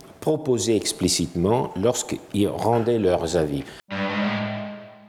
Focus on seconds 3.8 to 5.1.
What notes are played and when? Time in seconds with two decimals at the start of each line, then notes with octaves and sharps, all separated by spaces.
3.91 G2 G3
4.09 G#2 G#3
4.23 A2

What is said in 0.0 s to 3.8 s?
proposaient explicitement lorsqu'ils rendaient leurs avis.